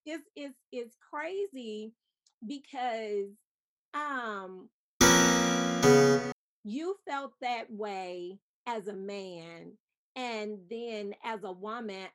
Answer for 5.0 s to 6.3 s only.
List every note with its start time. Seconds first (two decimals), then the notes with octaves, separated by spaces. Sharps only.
5.01 F3 A#3 C4 C#4 A#4 B4
5.83 C#3 B3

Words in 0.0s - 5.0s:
it's it's it's crazy because um